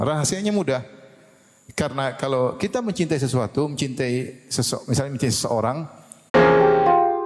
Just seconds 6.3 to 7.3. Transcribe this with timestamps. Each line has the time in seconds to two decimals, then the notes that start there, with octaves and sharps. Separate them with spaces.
6.34 E2 C3 F3 A#3 C#4 G#4
6.60 G4
6.86 F4